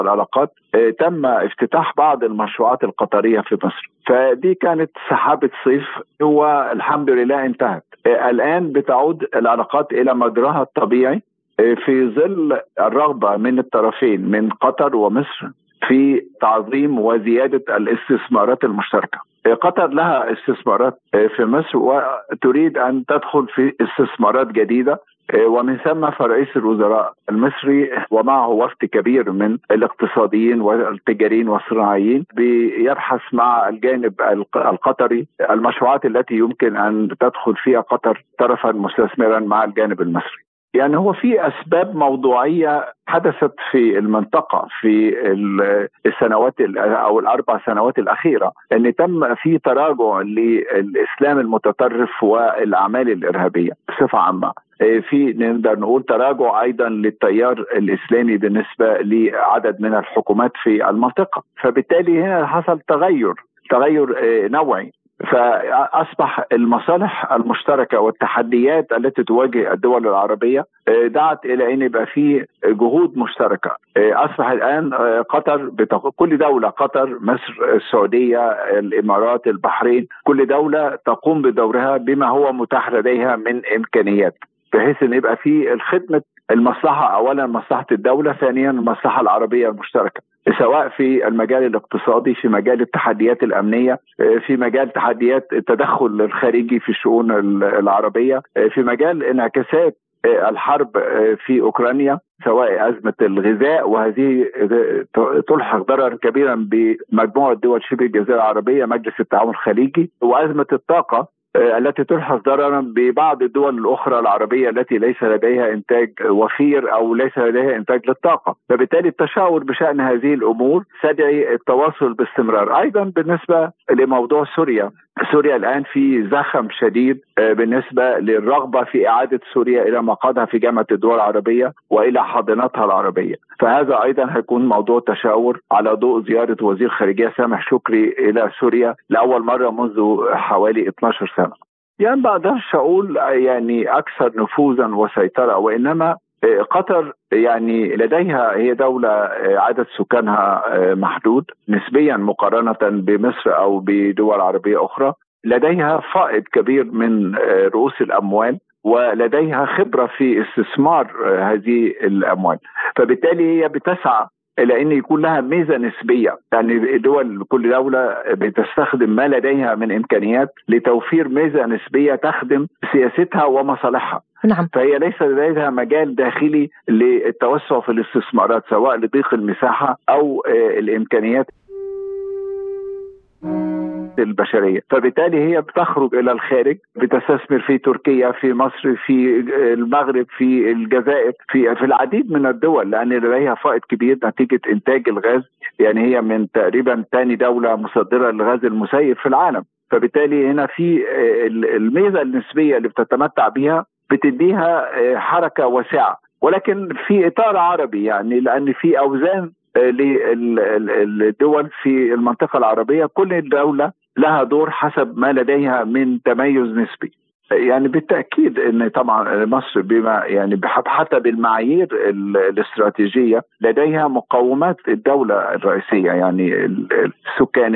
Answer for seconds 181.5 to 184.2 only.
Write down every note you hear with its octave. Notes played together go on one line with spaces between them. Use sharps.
G4
F#3 D#4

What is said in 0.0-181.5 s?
العلاقات تم افتتاح بعض المشروعات القطرية في مصر. فدي كانت سحابة صيف هو الحمد لله انتهت. الآن بتعود العلاقات إلى مجراها الطبيعي في ظل الرغبة من الطرفين من قطر ومصر في تعظيم وزيادة الاستثمارات المشتركة. قطر لها استثمارات في مصر وتريد أن تدخل في استثمارات جديدة ومن ثم فرئيس الوزراء المصري ومعه وفد كبير من الاقتصاديين والتجاريين والصناعيين بيبحث مع الجانب القطري المشروعات التي يمكن أن تدخل فيها قطر طرفا مستثمرا مع الجانب المصري. يعني هو في أسباب موضوعية حدثت في المنطقة في السنوات أو الأربع سنوات الأخيرة إن تم في تراجع للإسلام المتطرف والأعمال الإرهابية بصفة عامة في نقدر نقول تراجع أيضا للتيار الإسلامي بالنسبة لعدد من الحكومات في المنطقة. فبالتالي هنا حصل تغير تغير نوعي. فأصبح المصالح المشتركة والتحديات التي تواجه الدول العربية دعت إلى أن يبقى في جهود مشتركة. أصبح الآن قطر. كل دولة قطر مصر السعودية الإمارات البحرين كل دولة تقوم بدورها بما هو متاح لديها من إمكانيات. بحيث إن يبقى في الخدمة المصلحة اولا مصلحة الدولة ثانيا المصلحة العربية المشتركة سواء في المجال الاقتصادي في مجال التحديات الأمنية في مجال تحديات التدخل الخارجي في الشؤون العربية في مجال انعكاسات الحرب في أوكرانيا سواء أزمة الغذاء وهذه تلحق ضررا كبيرا بمجموعة دول شبه الجزيرة العربية مجلس التعاون الخليجي وأزمة الطاقة. التي تلحظ ضررا ببعض الدول الأخرى العربية التي ليس لديها إنتاج وفير أو ليس لديها إنتاج للطاقة، فبالتالي التشاور بشأن هذه الأمور تدعي التواصل باستمرار، أيضا بالنسبة لموضوع سوريا، سوريا الآن في زخم شديد بالنسبة للرغبة في إعادة سوريا إلى مقعدها في جامعة الدول العربية وإلى حاضنتها العربية، فهذا أيضا هيكون موضوع تشاور على ضوء زيارة وزير خارجية سامح شكري إلى سوريا لأول مرة منذ حوالي 12 سنة. يعني أقدرش أقول يعني أكثر نفوذا وسيطرة وإنما قطر يعني لديها هي دولة عدد سكانها محدود نسبيا مقارنة بمصر أو بدول عربية أخرى. لديها فائض كبير من رؤوس الأموال ولديها خبرة في استثمار هذه الأموال. فبالتالي هي بتسعى إلى أن يكون لها ميزة نسبية. يعني دول كل دولة بتستخدم ما لديها من إمكانيات لتوفير ميزة نسبية تخدم سياستها ومصالحها. نعم. فهي ليس لديها مجال داخلي للتوسع في الاستثمارات سواء لضيق المساحة أو الإمكانيات